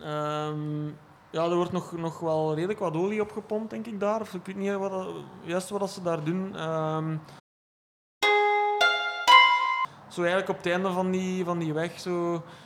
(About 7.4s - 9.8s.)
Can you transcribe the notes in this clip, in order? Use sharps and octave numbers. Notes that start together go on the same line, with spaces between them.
G#4
F5
B5 C6